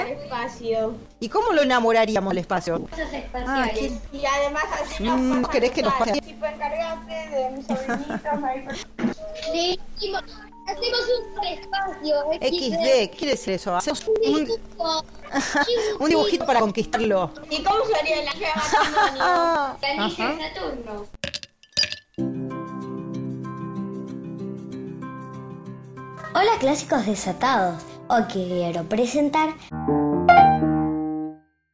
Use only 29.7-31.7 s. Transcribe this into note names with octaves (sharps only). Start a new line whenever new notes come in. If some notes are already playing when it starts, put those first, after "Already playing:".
Already playing: D#2
D3
F2
F5
D#2 G5
D#3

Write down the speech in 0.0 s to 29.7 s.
al espacio. ¿Y cómo lo enamoraríamos al espacio? Cosas Ah, ¿qué? Y además así nos Mm, ¿querés que nos pase? Tipo encargarte de mis sobrinitos, hacemos un espacio. XD, ¿qué quiere decir eso? Hacemos un, un dibujito para conquistarlo. ¿Y cómo sería el ángel matrimonio? La Ajá. de Saturno. Hola clásicos desatados, hoy quiero presentar